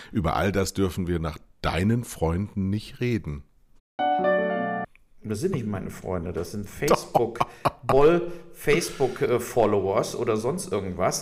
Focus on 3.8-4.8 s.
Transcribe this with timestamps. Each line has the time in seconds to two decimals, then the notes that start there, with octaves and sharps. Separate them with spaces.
3.99 D4 F#5
4.19 F#3
4.24 D5
4.38 A3
4.50 F5
4.56 B2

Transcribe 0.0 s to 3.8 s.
Über all das dürfen wir nach deinen Freunden nicht reden.